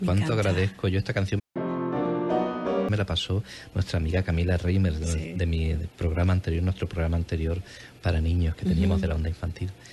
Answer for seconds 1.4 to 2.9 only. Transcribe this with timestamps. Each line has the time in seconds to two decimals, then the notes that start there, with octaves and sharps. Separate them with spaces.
1.56 C3 F3 A3 C4 D#4
1.92 F3 A#3 D4 F#4
2.28 F#3 B3 D#4 F#4
2.65 G3 A#3 C#4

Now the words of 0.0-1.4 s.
cuánto agradezco. Yo esta canción